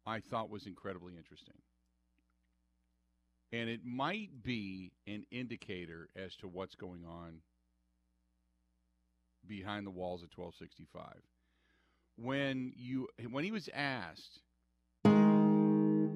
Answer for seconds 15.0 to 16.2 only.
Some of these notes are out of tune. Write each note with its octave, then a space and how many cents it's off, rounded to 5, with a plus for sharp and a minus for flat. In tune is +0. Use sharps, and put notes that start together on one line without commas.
D#3 +15 G#3 +0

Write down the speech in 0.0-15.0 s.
I thought was incredibly interesting. And it might be an indicator as to what's going on behind the walls at 1265. When you when he was asked,